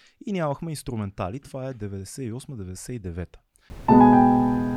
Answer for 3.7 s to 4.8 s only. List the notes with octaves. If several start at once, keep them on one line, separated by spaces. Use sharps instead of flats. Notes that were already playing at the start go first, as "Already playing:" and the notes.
B2 G#3 B3 A5
G#5
G5